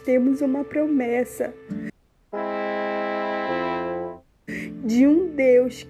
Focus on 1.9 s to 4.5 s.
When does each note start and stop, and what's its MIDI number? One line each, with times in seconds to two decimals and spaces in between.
2.33 3.47 56
2.33 4.14 60
2.33 4.14 64
3.48 4.11 41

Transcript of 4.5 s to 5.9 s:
de um Deus